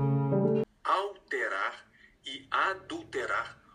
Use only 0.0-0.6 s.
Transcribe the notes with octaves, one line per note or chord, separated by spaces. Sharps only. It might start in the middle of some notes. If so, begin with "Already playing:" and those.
Already playing: C#3 A3
G3
A3